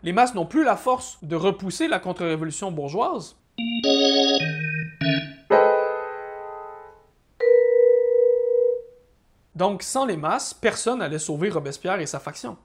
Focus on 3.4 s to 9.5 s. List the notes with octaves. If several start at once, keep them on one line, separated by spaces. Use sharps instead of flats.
A#3
C#4 G#4 C#5 D#5 F#5
D#3
D3 D#3 C#4 E5
G#4 A4 B4 C5 D#5 G5
A#4 B4